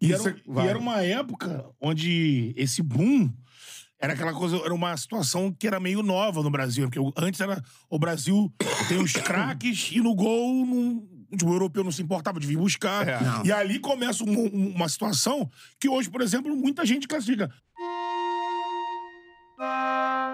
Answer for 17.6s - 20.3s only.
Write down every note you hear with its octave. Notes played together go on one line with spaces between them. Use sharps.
F4 A#5
C4 D#5 D#6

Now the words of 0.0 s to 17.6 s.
E Isso era, é- e era uma época onde esse boom era aquela coisa, era uma situação que era meio nova no Brasil. Porque antes era o Brasil tem os craques e no gol não, o europeu não se importava de vir buscar. É. Não. E ali começa um- um- uma situação que hoje, por exemplo, muita gente classifica.